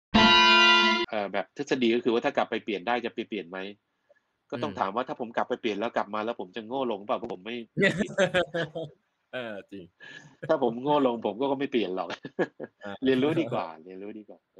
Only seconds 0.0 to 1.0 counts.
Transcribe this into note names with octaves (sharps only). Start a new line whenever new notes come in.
A3 F4 B5